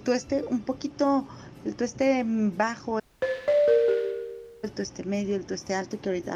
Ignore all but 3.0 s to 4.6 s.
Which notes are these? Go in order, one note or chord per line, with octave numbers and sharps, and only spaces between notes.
C5
D5
A#4
G4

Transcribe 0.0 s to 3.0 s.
tueste un poquito el tueste bajo,